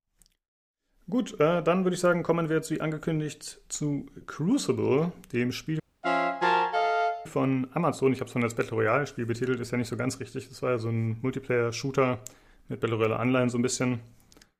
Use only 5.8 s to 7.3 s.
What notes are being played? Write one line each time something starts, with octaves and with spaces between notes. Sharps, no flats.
F3 C#4 E5 F5 G#5
F3 F#4 A#4 G#5 A5
A4 D#5 F5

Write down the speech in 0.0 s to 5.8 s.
Gut, äh, dann würde ich sagen, kommen wir jetzt wie angekündigt zu Crucible, dem Spiel